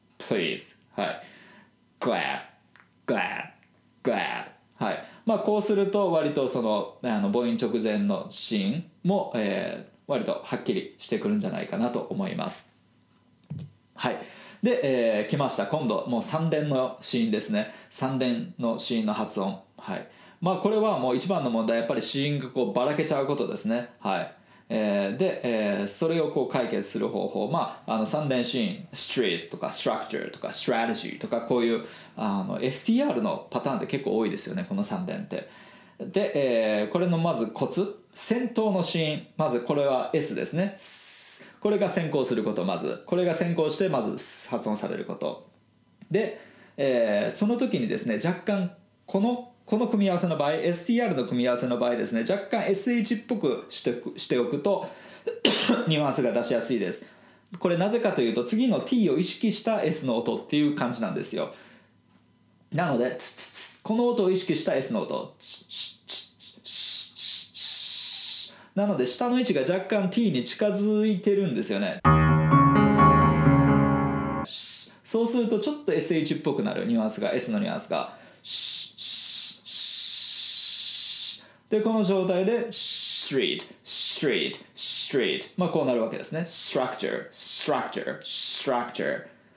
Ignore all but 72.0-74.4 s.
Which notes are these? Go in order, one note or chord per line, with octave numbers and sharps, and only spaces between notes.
D#2 D#6
D#2
C#3 C#6
G#3
D#2 C#6
D#2
C#3
G#3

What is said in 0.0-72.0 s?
please. はい。glad glad glad. はい。まあこうすると割とそのあの母音直前のシーンも、えー、割とはっきりしてくるんじゃないかなと思います。はい。で、えー、来ました。今度もう3連のシーンですね。3連のシーンの発音。はい。まあこれはもう一番の問題。やっぱりシーンがこうばらけちゃうことですね。はい。えー、で、えー、それをこう解決する方法、まあ、あの3連シーン、street とか structure とか strategy とかこういう あの STR のパターンって結構多いですよね、この3連って。で、えー、これのまずコツ、先頭のシーン、まずこれは S ですね。これが先行することまず。これが先行してまず発音されること。で、えー、その時にですね若干 このこの組み合わせの場合 STR の組み合わせの場合ですね若干 SH っぽくしてしておくと ニュアンスが出しやすいです。これなぜかというと次の t を意識した s の音っていう感じなんですよ。なので この音を意識した s の音。なので下の位置が若干 t に近づいてるんですよね。